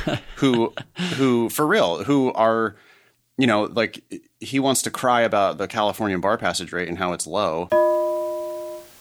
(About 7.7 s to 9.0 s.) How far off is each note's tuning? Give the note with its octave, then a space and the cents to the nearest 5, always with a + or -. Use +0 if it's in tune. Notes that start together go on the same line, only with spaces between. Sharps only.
F4 -10 D#5 -20 B5 +0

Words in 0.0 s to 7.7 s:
who who for real who are you know like he wants to cry about the California bar passage rate and how it's low.